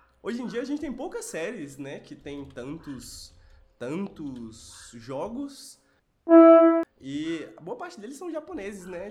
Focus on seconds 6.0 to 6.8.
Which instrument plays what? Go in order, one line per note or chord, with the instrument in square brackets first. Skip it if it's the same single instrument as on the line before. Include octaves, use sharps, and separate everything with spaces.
[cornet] E4